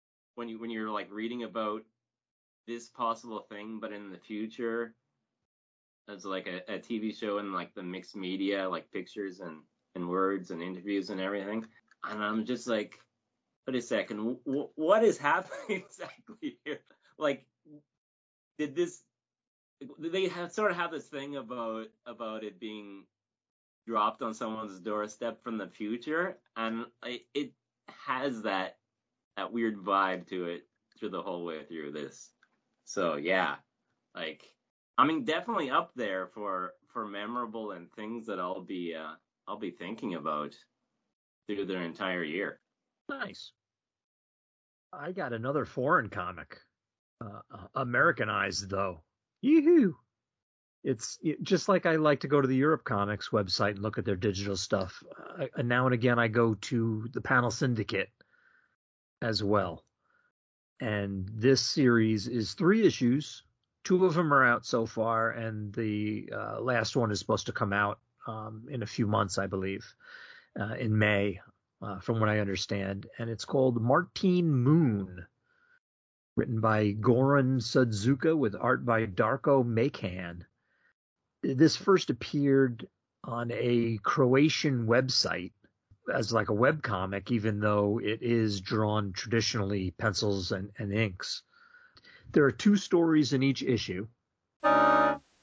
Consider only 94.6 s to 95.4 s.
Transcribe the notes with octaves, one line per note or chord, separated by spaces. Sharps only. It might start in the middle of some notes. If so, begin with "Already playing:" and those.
D2 C#4 D#4 D5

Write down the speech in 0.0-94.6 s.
when you when you're like reading about this possible thing, but in the future, as like a, a TV show and like the mixed media, like pictures and and words and interviews and everything. And I'm just like, wait a second, w- what is happening exactly here? Like, did this? They have sort of have this thing about about it being dropped on someone's doorstep from the future, and it has that that weird vibe to it through the whole way through this. So yeah, like I mean, definitely up there for for memorable and things that I'll be uh, I'll be thinking about through the entire year. Nice. I got another foreign comic, uh, uh, Americanized though. Yoo-hoo! It's it- just like I like to go to the Europe Comics website and look at their digital stuff. Uh, and now and again, I go to the Panel Syndicate as well. And this series is three issues. Two of them are out so far, and the uh, last one is supposed to come out um, in a few months, I believe, uh, in May uh, from what I understand, and it's called Martine Moon, written by Goran Sudžuka with art by Darko Macan. This first appeared on a Croatian website as like a web comic, even though it is drawn traditionally pencils and, and inks. There are two stories in each issue,